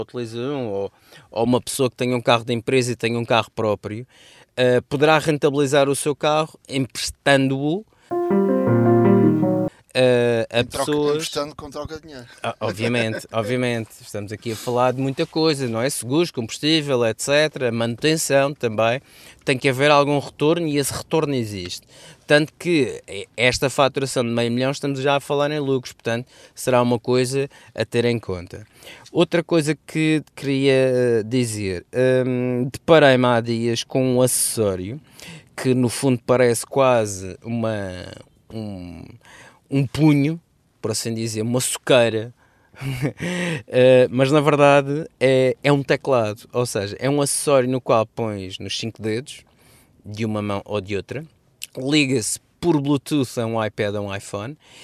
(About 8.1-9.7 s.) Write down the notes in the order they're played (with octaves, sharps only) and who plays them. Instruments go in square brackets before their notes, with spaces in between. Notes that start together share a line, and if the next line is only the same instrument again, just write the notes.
[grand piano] F4
G3
C4
A#2
F4
G3
D#3
F#3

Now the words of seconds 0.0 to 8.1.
utiliza um, ou, ou uma pessoa que tenha um carro de empresa e tenha um carro próprio, uh, poderá rentabilizar o seu carro emprestando-o